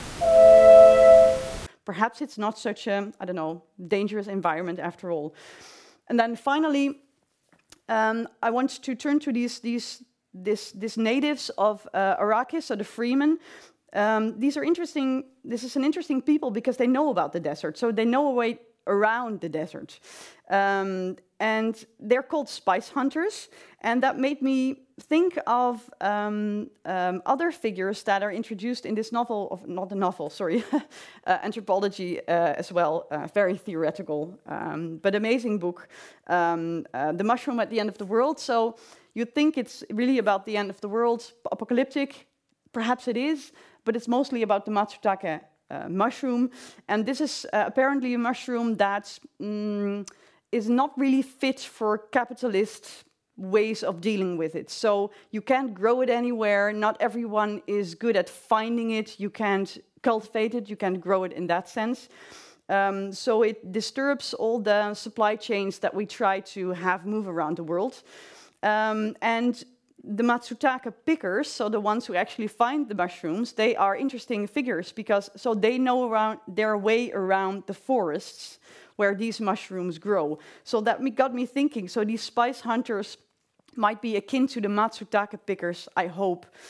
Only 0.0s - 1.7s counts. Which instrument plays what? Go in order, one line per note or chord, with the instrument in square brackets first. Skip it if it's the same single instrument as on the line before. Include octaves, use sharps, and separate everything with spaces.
[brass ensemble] A3 C5 E5